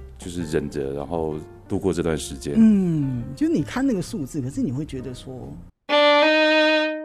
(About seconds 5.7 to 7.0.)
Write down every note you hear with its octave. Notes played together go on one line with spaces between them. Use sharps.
D4
D#4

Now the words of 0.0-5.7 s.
就是忍着，然后度过这段时间。嗯，就你看那个数字，可是你会觉得说。